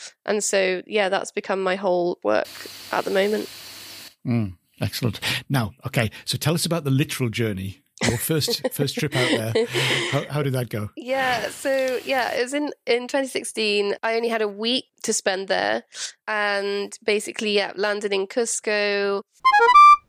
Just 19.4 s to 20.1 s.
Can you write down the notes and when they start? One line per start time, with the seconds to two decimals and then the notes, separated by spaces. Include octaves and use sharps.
19.45 C6
19.53 G#5
19.60 A#4
19.67 B5
19.75 D6